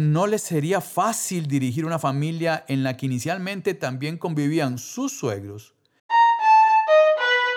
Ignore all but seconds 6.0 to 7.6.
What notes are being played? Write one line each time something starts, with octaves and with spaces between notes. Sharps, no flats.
A#5
A5
D#5
B4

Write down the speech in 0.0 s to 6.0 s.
no les sería fácil dirigir una familia en la que inicialmente también convivían sus suegros,